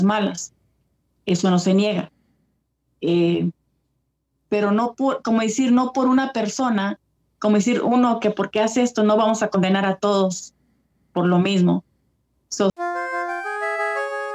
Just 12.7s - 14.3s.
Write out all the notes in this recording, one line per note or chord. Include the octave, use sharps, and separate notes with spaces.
F4
C5
F4
G5
G#4
E5
G#4
C#5
G#4